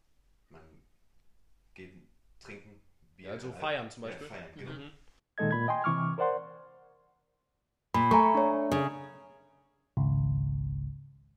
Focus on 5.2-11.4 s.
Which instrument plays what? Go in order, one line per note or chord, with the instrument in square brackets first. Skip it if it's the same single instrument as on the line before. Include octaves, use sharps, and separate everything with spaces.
[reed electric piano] A#2 D#3 G#3 A4 D#5 G#6
A#2 B5 G#6
D#5 G5 G#5 C6
C3 E3 C#6 D6 F6
A#4 C5 D5 F#5 C6
[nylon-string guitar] A#2 [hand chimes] B5
[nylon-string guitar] A3 [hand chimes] G#5 A#5 C#6
[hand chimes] D4 C#5
[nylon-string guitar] C#3
[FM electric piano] G#1 C#2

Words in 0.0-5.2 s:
Man geht trinken, Bier. Ja, also Al- feiern zum ja, Beispiel. feiern, genau. Mhm.